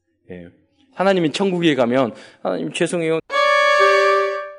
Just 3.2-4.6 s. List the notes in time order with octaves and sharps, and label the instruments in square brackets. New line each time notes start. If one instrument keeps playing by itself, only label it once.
[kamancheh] C#5 D5
[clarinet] G4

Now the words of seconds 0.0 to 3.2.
예. 하나님이 천국에 가면 하나님 죄송해요.